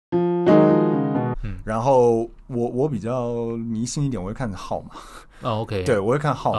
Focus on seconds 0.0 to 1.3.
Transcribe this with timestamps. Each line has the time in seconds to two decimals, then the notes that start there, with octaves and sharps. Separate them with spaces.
0.12 F3
0.46 D#3 F#3 G#3 D#4 F#4
0.69 F3
0.92 C#3
1.15 B2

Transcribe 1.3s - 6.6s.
嗯，然后我我比较迷信一点，我会看号码。哦，OK， 对，我会看号码。